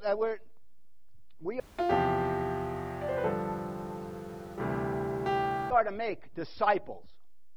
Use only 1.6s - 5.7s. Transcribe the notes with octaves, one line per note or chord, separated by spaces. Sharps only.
F4
E2 C3 F3 G4
D5
C5
B4
G2 D3 F3 A4
D2 C3 E3 G3
G4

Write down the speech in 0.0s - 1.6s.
that we're we